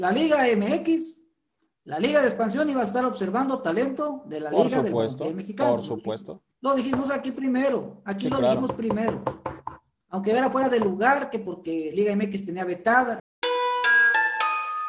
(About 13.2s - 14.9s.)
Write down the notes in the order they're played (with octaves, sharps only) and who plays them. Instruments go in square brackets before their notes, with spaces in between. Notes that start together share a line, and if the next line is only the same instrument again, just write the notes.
[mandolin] B4
A#3
A5
D#6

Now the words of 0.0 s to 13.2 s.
la Liga MX, la Liga de Expansión iba a estar observando talento de la Liga supuesto, Mexicano. Por supuesto. Lo dijimos aquí primero, aquí lo dijimos primero. Aunque era fuera de lugar, que porque Liga MX tenía vetada,